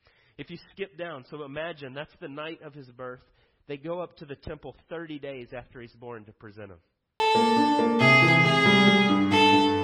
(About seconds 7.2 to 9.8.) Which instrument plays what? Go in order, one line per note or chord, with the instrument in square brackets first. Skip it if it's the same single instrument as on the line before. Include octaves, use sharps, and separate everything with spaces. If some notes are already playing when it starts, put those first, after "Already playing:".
Already playing: [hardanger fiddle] A4
[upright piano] A#3
D4
A#3
[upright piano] C3 [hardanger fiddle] G#4
[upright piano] E3
[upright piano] C3 [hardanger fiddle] G#4
[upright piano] G3
G3
G2
[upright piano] G2 [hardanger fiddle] A4
[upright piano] G2